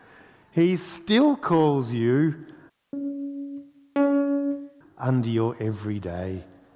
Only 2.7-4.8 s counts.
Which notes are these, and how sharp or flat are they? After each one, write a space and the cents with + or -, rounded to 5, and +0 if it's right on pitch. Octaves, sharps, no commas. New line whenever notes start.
C#4 +20
C#4 +30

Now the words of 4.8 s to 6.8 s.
under your everyday